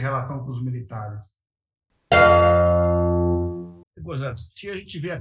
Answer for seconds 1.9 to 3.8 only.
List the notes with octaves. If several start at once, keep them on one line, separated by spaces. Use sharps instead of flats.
F2 F5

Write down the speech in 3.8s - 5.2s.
Se a gente vê a